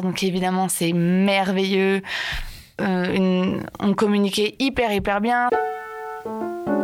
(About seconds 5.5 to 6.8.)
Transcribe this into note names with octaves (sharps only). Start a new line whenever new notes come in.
A4 F#5
A3
F4
G#3 C#4 D4 F#4